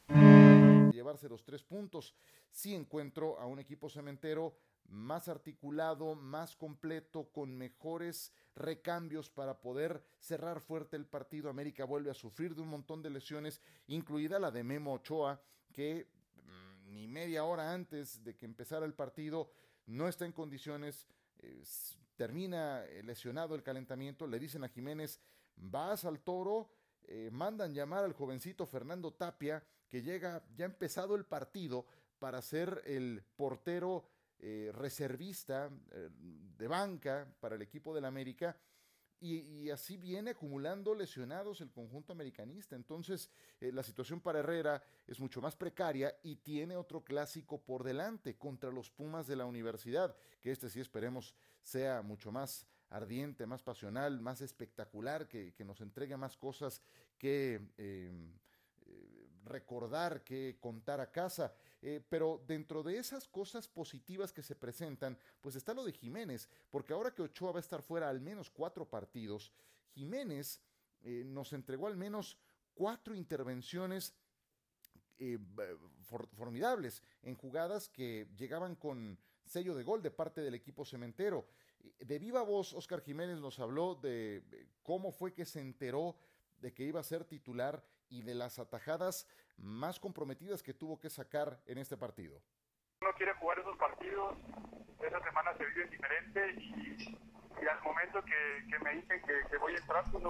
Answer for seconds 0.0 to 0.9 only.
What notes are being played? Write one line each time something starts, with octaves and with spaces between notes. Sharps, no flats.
D3 G#3